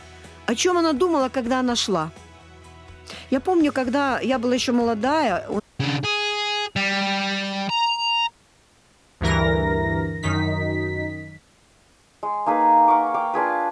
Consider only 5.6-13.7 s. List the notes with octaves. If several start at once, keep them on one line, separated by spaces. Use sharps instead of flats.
C#3 D4
G#4
G3
A#5
D2 G2 E3 A#4 A#6
F#2 D#3 D#4 B6
G#3
A#3 D#4 G#4 B4
A#4 F#5 C#6 D6
F5 G5 D6
D4 F4 G#4 B4